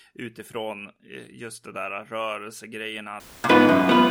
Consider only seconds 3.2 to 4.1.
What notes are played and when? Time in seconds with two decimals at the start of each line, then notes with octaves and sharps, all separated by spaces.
3.44 A#2
3.49 G#2 B3 F4 B4
3.69 F#2
3.89 B3 F4 B4